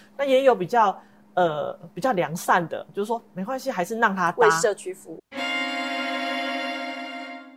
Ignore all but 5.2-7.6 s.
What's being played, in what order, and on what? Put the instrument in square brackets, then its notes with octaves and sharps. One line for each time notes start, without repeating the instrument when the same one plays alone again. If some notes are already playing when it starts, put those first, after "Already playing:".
[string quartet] C4 C#4 D#4 F5